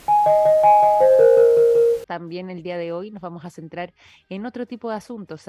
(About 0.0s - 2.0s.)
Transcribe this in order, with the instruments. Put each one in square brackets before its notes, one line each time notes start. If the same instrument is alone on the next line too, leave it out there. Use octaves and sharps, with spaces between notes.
[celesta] G#5
D#5
D#5
G#5
D#5
C5
A#4
A#4
A#4
A#4